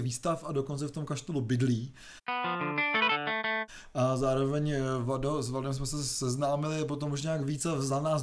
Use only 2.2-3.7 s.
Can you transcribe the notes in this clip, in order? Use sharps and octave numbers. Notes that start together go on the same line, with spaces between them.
B3
F3
D3
D4
A3 A4
B4
D3 A4
A3
A3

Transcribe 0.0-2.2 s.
výstav a dokonce v tom kaštelu bydlí.